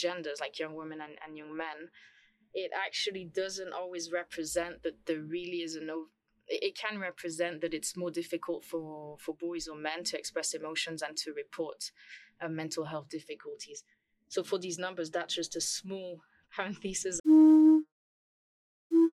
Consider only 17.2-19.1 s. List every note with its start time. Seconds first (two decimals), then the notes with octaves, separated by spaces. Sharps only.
17.26 D#4
18.92 E4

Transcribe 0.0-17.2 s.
genders, like young women and, and young men, it actually doesn't always represent that there really is an it can represent that it's more difficult for, for boys or men to express emotions and to report uh, mental health difficulties. So for these numbers, that's just a small parenthesis